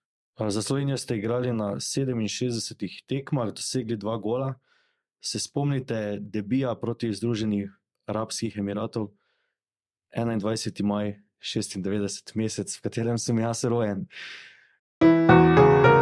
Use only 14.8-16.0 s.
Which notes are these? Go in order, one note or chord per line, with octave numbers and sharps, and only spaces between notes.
E3 E4
E2 F#4
C#3 G#4
C#3 A#4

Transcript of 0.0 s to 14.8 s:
Za Slovenijo ste igrali na 67 tekmah, dosegli dva gola. Se spomnite debija proti Združenih arabskih emiratov? 21. maj, 96 mesec, v katerem sem jaz rojen.